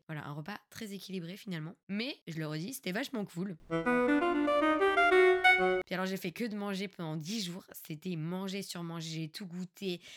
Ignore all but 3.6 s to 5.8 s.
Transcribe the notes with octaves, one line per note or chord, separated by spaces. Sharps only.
E3
B3
D4
F4
D4
D5
D#4
G4
F5
F#4
F#5
F#3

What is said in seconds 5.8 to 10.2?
Puis alors j'ai fait que de manger pendant 10 jours. C'était manger sur manger, tout goûter,